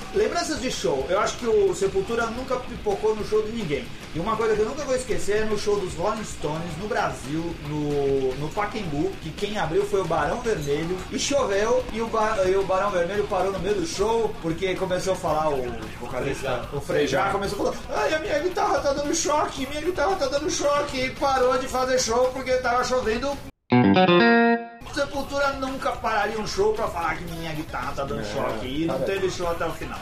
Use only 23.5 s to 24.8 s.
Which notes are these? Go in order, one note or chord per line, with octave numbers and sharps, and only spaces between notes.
B2
G2
F#3
F3
A#3